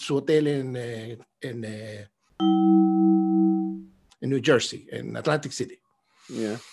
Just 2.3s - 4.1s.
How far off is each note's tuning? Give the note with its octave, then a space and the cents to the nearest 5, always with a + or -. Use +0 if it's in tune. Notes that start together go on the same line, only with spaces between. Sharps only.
G3 -45 E4 -30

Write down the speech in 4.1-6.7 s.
New Jersey, en Atlantic City.